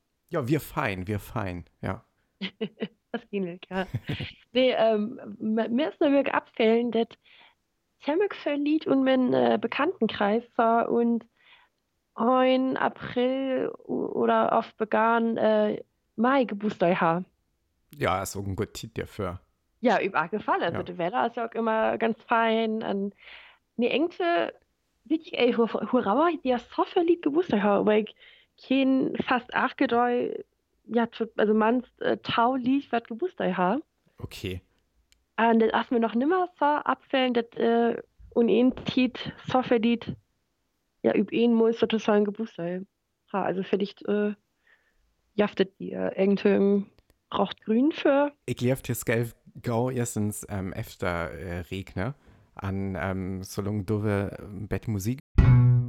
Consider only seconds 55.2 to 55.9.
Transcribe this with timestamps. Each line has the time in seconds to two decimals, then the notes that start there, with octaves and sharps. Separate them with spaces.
55.38 C#3
55.44 B2